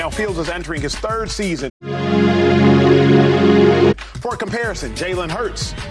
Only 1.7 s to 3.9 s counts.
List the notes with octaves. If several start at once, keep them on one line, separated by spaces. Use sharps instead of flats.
F#2 C#3 G#3 F4 G#4
F#4
F#4
F4 G#4
F#4 A#4